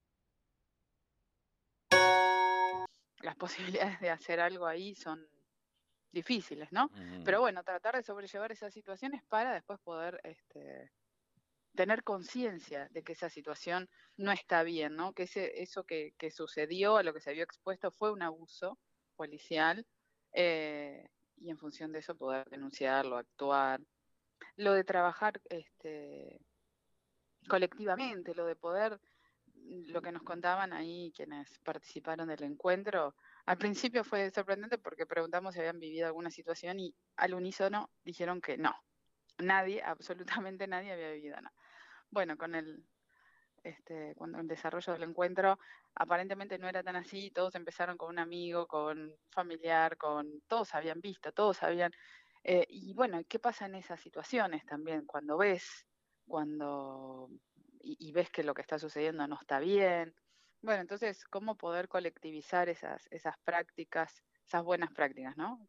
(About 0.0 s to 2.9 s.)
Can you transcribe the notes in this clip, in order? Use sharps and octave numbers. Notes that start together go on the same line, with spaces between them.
F#4 C#5 A#5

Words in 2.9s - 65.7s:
las posibilidades de hacer algo ahí son difíciles, ¿no? Pero bueno, tratar de sobrellevar esas situaciones para después poder este, tener conciencia de que esa situación no está bien, ¿no? Que ese, eso que, sucedió, a lo que se vio expuesto, fue un abuso policial eh, y en función de eso poder denunciarlo, actuar. Lo de trabajar este, colectivamente, lo de poder, lo que nos contaban ahí quienes participaron del encuentro, al principio fue sorprendente porque preguntamos si habían vivido alguna situación y al unísono dijeron que no, nadie, absolutamente nadie había vivido nada. Bueno, con el, este, cuando el desarrollo del encuentro, aparentemente no era tan así, todos empezaron con un amigo, con familiar, con todos habían visto, todos habían... Eh, y bueno, ¿qué pasa en esas situaciones también? Cuando ves, cuando... Y, ves que lo que está sucediendo no está bien. Bueno, entonces, ¿cómo poder colectivizar esas, esas prácticas, esas buenas prácticas, ¿no?